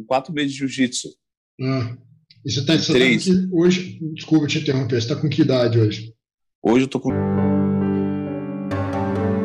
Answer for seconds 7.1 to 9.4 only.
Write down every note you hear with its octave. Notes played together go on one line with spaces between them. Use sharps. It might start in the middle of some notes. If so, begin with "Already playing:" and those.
Already playing: G2 D3 G3
D3
G4
C#4
G2 C#4
G2
G2 A3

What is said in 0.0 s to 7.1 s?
quatro meses de jiu-jitsu. Ah, e você tá, você Três. Tá que, hoje, desculpa te interromper, você tá com que idade hoje? Hoje eu tô com